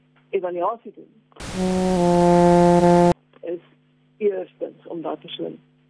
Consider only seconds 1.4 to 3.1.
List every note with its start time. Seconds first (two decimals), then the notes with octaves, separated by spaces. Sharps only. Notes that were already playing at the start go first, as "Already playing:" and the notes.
1.54 F#3
1.96 F3
2.81 F3